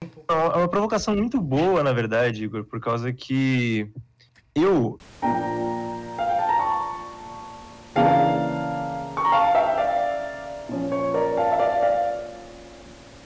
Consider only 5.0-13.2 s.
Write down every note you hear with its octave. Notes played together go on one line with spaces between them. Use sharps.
A#2 F3 A#3 D4 G5 A#5
F5
G5
A5
A#5
A5 C#6
C#3 E3 A#3 D4 F5 A5
C#6
A#5
F5 A5
E5 G5
D5 F5
A#2 F3 C#4
C#5
A#4 D5
F5 A5
E5
D5 F5
D5 F5